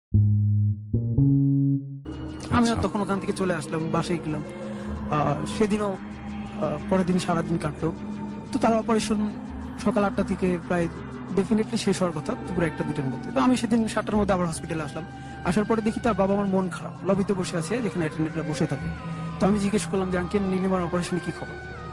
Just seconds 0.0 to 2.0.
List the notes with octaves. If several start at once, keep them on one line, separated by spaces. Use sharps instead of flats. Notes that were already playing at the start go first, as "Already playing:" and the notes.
G#2
A#2
C#3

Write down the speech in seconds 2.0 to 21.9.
আমি আর আচ্ছা। তখন ওখান থেকে চলে আসলাম বাসায় গেলাম। সেদিনও পরের দিন সারাদিন কাটলো। তো তার অপারেশন সকাল আটটা থেকে প্রায় ডেফিনেটলি শেষ হওয়ার কথা, দুপুর একটা দুটোর মধ্যে। তো আমি সেদিন সাতটার মধ্যে আবার হসপিটালে আসলাম। আসার পরে দেখি তার বাবা আমার মন খারাপ লবিতে বসে আছে, যেখানে অ্যাটেন্ডেন্টরা বসে থাকে। তো আমি জিজ্ঞেস করলাম যে, আঙ্কেল, নীলিমার অপারেশনে কি খবর?